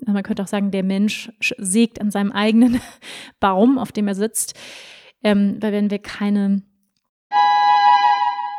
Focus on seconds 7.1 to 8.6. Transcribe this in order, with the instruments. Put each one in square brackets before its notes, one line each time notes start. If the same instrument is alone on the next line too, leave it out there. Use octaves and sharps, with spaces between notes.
[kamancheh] G#5 B5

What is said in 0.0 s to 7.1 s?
Man könnte auch sagen, der Mensch sägt an seinem eigenen Baum, auf dem er sitzt. Ähm, weil wenn wir keine